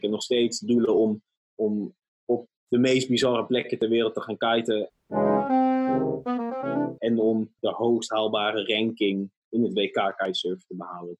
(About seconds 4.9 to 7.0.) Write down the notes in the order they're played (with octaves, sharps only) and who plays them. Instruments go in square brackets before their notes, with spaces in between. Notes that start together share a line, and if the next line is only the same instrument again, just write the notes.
[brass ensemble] F#2 C#3 E3 G#3 [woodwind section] D4
[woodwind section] D#4
C#4
C4
[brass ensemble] C#2 C3 D#3
[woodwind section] B3
A#3
C4
[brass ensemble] C3 E3 A3 [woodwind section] C#4
[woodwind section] D4